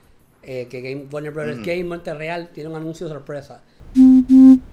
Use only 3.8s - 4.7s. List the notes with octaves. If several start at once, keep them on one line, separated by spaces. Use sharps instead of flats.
C4
C4